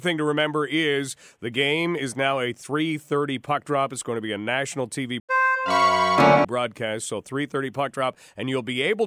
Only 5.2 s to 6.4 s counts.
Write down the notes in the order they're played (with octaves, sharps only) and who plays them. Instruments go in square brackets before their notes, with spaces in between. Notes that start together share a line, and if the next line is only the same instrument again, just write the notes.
[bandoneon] C5
[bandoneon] F#2 [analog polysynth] F5 B5 C#6
[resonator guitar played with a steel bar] D3 C#4 [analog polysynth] A3 A#3 F4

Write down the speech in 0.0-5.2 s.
thing to remember is the game is now a 3:30 puck drop. It's going to be a national TV